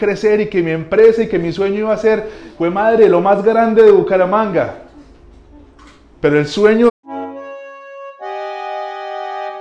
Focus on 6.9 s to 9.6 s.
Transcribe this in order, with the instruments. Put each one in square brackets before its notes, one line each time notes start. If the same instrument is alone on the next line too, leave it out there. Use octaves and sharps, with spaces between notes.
[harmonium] F#2 C#4 E4
C#5
G4 D#5 F#5 G#5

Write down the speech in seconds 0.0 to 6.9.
crecer y que mi empresa y que mi sueño iba a ser, fue madre, lo más grande de Bucaramanga. Pero el sueño